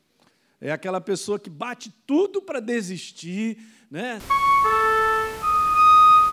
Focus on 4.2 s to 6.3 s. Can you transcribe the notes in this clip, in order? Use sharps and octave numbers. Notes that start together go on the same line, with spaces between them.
C#6
A4
D#6
D#6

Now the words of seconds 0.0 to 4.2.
É aquela pessoa que bate tudo para desistir, né?